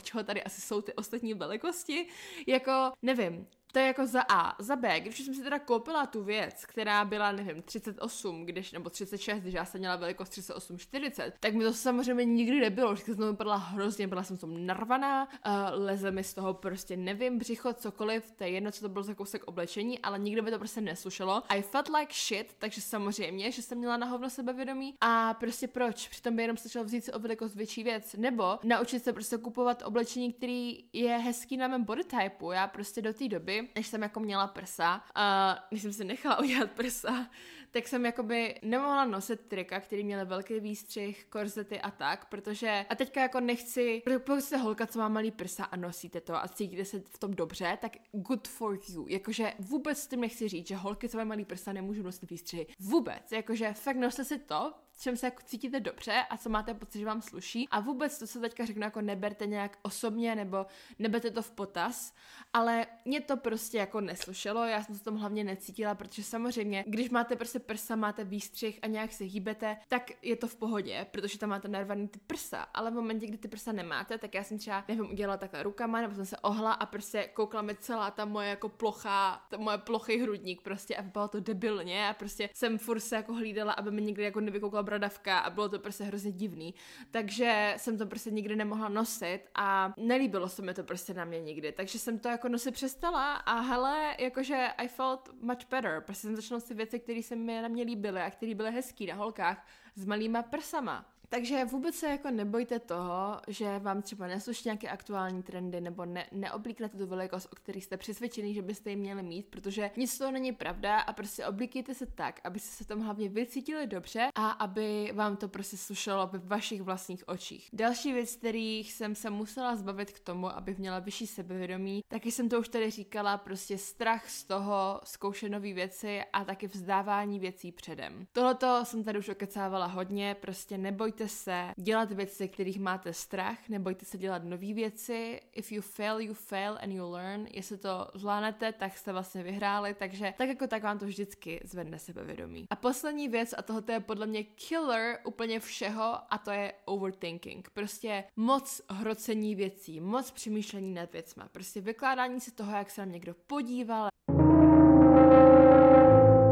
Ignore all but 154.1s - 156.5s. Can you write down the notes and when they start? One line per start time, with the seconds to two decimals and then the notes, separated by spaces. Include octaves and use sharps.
154.28 E2 C#3 E3 C#4
154.39 D#4
154.50 E4
154.61 D#4
154.72 C#4
154.87 C4
155.01 C4
155.12 C#4
155.16 C4
155.31 C4
155.46 C#4
155.60 C4
155.71 C#4
155.82 C4
155.93 C4
156.04 A1 G#2 E3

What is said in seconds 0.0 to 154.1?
čeho tady asi jsou ty ostatní velikosti, jako nevím, to je jako za A. Za B, když jsem si teda koupila tu věc, která byla, nevím, 38, když, nebo 36, když já jsem měla velikost 38, 40, tak mi to samozřejmě nikdy nebylo. Vždycky jsem vypadala hrozně, byla jsem tom narvaná, uh, leze mi z toho prostě, nevím, břicho, cokoliv, to je jedno, co to bylo za kousek oblečení, ale nikdo by to prostě neslušelo. I felt like shit, takže samozřejmě, že jsem měla na hovno sebevědomí a prostě proč? Přitom by jenom stačilo vzít si o velikost větší věc, nebo naučit se prostě kupovat oblečení, který je hezký na mém body typeu. Já prostě do té doby než jsem jako měla prsa, a když jsem si nechala udělat prsa, tak jsem jakoby nemohla nosit trika, který měly velký výstřih, korzety a tak, protože a teďka jako nechci, pokud jste holka, co má malý prsa a nosíte to a cítíte se v tom dobře, tak good for you. Jakože vůbec s tím nechci říct, že holky, co mají malý prsa, nemůžou nosit výstřihy. Vůbec. Jakože fakt noste si to, čem se jako cítíte dobře a co máte pocit, že vám sluší. A vůbec to, co teďka řeknu, jako neberte nějak osobně nebo neberte to v potaz, ale mě to prostě jako neslušelo, já jsem se tom hlavně necítila, protože samozřejmě, když máte prostě prsa, máte výstřih a nějak se hýbete, tak je to v pohodě, protože tam máte narvaný ty prsa, ale v momentě, kdy ty prsa nemáte, tak já jsem třeba, nevím, udělala takhle rukama, nebo jsem se ohla a prostě koukla mi celá ta moje jako plochá, ta moje plochý hrudník prostě a vypadalo to debilně a prostě jsem furt se jako hlídala, aby mi nikdy jako nevykoukla bradavka a bylo to prostě hrozně divný. Takže jsem to prostě nikdy nemohla nosit a nelíbilo se mi to prostě na mě nikdy. Takže jsem to jako nosit přestala a hele, jakože I felt much better. Prostě jsem začala si věci, které se mi na mě líbily a které byly hezký na holkách s malýma prsama. Takže vůbec se jako nebojte toho, že vám třeba nesluší nějaké aktuální trendy nebo ne, neoblíknete tu velikost, o který jste přesvědčený, že byste ji měli mít, protože nic toho není pravda a prostě oblíkejte se tak, abyste se tom hlavně vycítili dobře a aby vám to prostě slušelo ve vašich vlastních očích. Další věc, kterých jsem se musela zbavit k tomu, aby měla vyšší sebevědomí, taky jsem to už tady říkala, prostě strach z toho zkoušet nové věci a taky vzdávání věcí předem. Tohleto jsem tady už okecávala hodně, prostě nebojte nebojte se dělat věci, kterých máte strach, nebojte se dělat nové věci. If you fail, you fail and you learn. Jestli to zvládnete, tak jste vlastně vyhráli, takže tak jako tak vám to vždycky zvedne sebevědomí. A poslední věc, a tohle je podle mě killer úplně všeho, a to je overthinking. Prostě moc hrocení věcí, moc přemýšlení nad věcma, prostě vykládání si toho, jak se na někdo podíval,